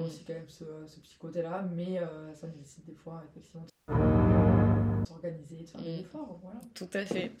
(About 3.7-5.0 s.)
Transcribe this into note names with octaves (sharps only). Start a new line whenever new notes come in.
A#1 D#2 G#2 F#3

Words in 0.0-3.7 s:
aussi quand même ce, ce petit côté-là, mais euh, ça nécessite des fois effectivement de